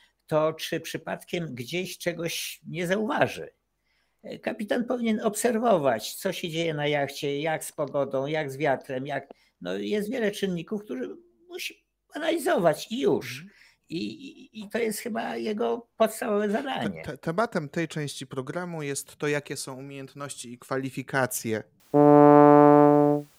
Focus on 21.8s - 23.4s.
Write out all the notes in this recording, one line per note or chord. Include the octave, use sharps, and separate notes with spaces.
D3